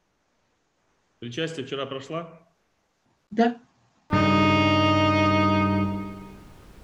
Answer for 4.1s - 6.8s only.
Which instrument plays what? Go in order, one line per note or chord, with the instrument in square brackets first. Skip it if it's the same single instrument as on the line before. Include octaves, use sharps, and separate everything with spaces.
[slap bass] G2 C#3 G3 [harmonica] D#4